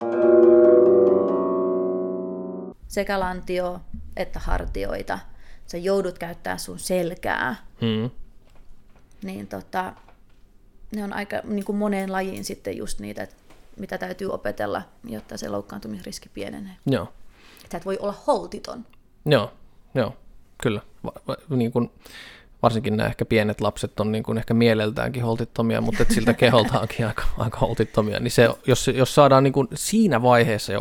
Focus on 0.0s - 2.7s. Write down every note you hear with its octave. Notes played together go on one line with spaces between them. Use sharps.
A#2
B2
A#2
B2
G2
G2
F#2
F#2